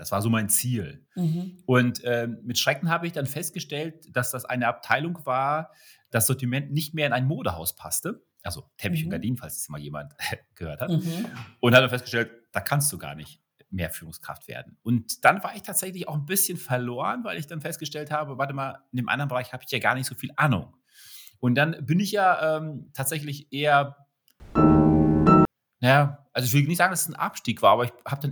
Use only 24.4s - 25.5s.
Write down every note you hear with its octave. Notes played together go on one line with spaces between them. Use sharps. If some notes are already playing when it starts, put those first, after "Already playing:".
E1 D#2 D#3 A3 E6
D#3 F#3 A3 E6